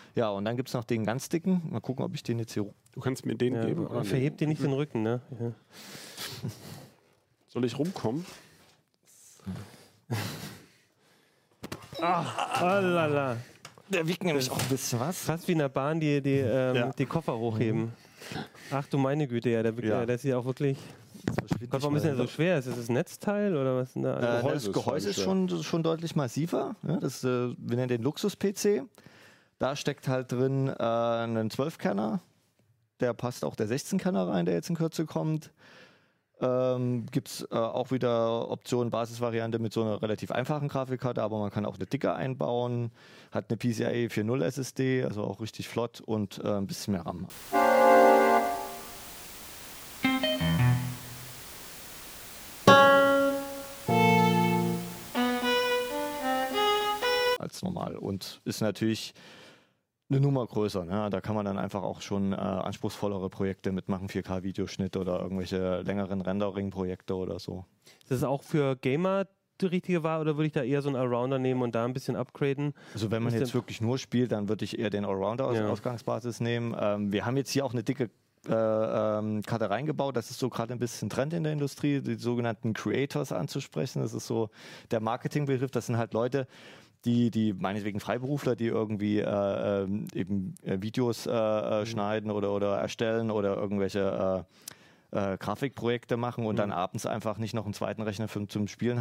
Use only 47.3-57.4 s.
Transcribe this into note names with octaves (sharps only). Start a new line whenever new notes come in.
A#3 C#4 D4 G4 C5 F5
C4
D#5
E2
B2
C#4
A#2 F3 A4
B3
B4
D4
C4
G#4
B4